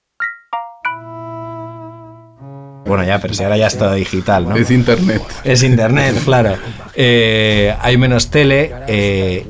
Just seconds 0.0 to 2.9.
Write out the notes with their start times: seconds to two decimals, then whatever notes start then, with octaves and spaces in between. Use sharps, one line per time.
0.20 F6 A#6 B6
0.53 F5 A#5 D6
0.85 A#2 E4 B5 F#6 D7
2.39 C#3